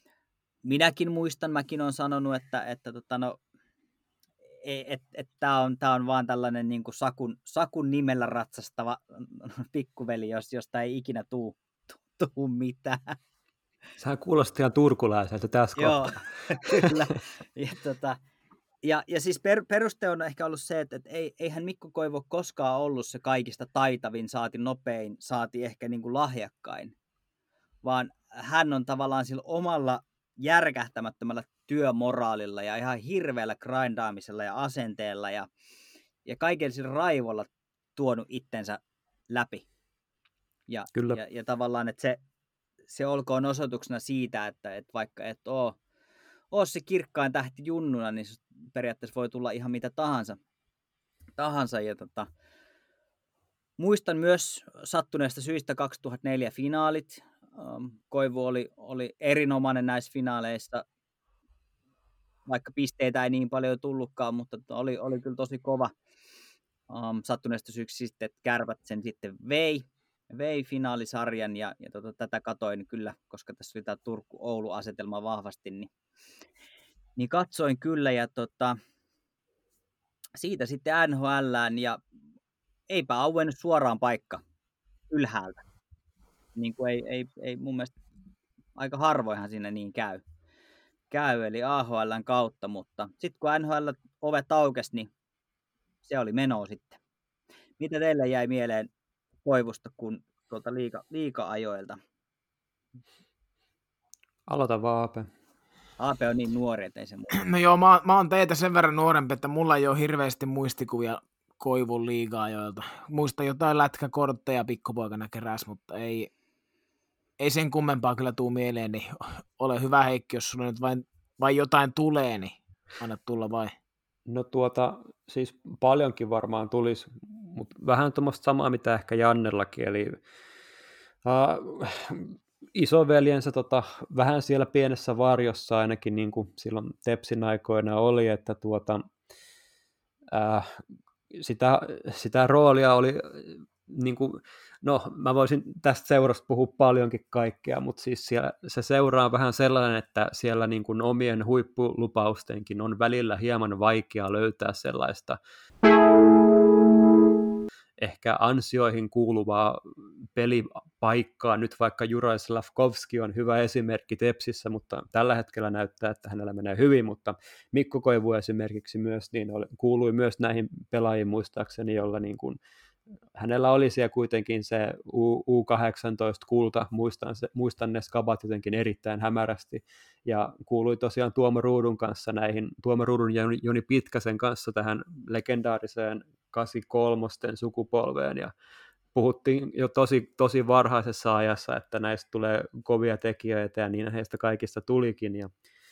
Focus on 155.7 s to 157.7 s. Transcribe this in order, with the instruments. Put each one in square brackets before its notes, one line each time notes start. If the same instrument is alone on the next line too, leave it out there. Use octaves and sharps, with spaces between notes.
[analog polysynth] A3 E4 G#4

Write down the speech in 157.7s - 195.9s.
ehkä ansioihin kuuluvaa pelipaikkaa. Nyt vaikka Juraj Slavkovski on hyvä esimerkki Tepsissä, mutta tällä hetkellä näyttää, että hänellä menee hyvin, mutta Mikko Koivu esimerkiksi myös niin kuului myös näihin pelaajiin muistaakseni, jolla niin kuin hänellä oli siellä kuitenkin se U, 18 kulta, muistan, se, muistan ne skabat jotenkin erittäin hämärästi, ja kuului tosiaan Tuomo Ruudun kanssa näihin, Tuomo Ruudun ja Joni Pitkäsen kanssa tähän legendaariseen 83 sukupolveen, ja puhuttiin jo tosi, tosi varhaisessa ajassa, että näistä tulee kovia tekijöitä, ja niin heistä kaikista tulikin, ja,